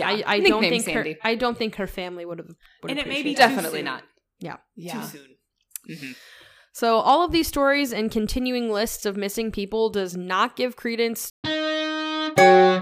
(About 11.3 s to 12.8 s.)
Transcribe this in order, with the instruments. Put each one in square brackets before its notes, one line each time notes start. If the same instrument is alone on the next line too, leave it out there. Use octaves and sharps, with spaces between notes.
[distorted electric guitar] D#4
[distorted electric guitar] F#3 [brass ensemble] F#4 [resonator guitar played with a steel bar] C#5 [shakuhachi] G5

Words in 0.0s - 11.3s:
Yeah. I, I don't think Sandy. her I don't think her family would have And it may be that. Definitely soon. not. Yeah. too Yeah. soon. Mhm. So, all of these stories and continuing lists of missing people does not give credence